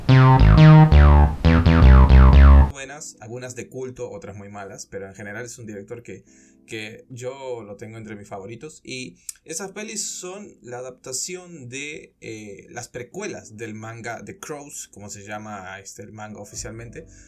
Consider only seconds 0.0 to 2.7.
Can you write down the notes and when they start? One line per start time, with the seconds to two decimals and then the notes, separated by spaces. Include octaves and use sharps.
0.09 C3
0.39 G#1
0.57 D#3
0.92 D2
1.45 E2
1.66 E2
1.82 C2
2.09 C2
2.33 C#2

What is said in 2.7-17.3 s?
buenas, algunas de culto, otras muy malas, pero en general es un director que, que yo lo tengo entre mis favoritos y esas pelis son la adaptación de eh, las precuelas del manga The Crows, como se llama este, el manga oficialmente,